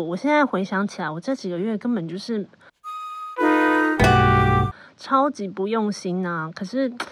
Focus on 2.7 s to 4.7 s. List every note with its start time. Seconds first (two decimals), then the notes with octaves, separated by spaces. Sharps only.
2.84 D#6
3.38 D#4 F4 A4 B4
4.00 B1 G2 A3 B3 F#4 G4 D6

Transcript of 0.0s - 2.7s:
我现在回想起来，我这几个月根本就是